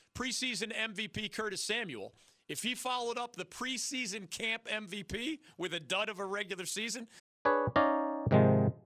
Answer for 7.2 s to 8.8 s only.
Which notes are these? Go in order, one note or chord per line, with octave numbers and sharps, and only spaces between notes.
D4 G#4 B4 C#5
C#4 D#4 C#5 D5 F5 A#5
G#2 C3 D#3 F3 G#3